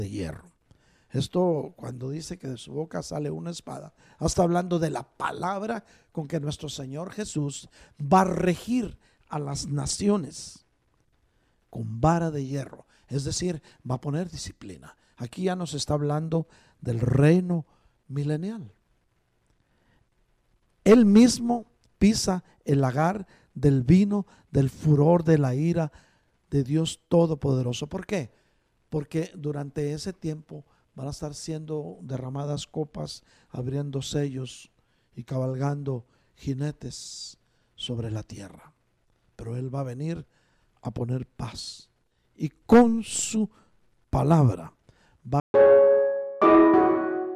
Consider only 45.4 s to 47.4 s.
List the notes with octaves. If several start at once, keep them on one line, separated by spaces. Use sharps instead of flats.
G#4 C#5
E4 F#4 G#4 D#5 D6
F#4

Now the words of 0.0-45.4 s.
de hierro. Esto cuando dice que de su boca sale una espada, está hablando de la palabra con que nuestro Señor Jesús va a regir a las naciones con vara de hierro. Es decir, va a poner disciplina. Aquí ya nos está hablando del reino milenial. Él mismo pisa el lagar del vino, del furor, de la ira de Dios Todopoderoso. ¿Por qué? Porque durante ese tiempo van a estar siendo derramadas copas, abriendo sellos y cabalgando jinetes sobre la tierra. Pero Él va a venir a poner paz. Y con su palabra va